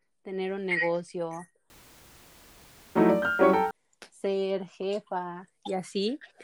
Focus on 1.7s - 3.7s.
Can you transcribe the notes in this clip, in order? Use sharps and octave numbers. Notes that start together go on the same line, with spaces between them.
F3 F#3 A3 D#4 E4
D5
F6 G6
F#3 G3 C#4 E4 C#5
A4 G5 A#5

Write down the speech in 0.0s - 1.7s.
tener un negocio,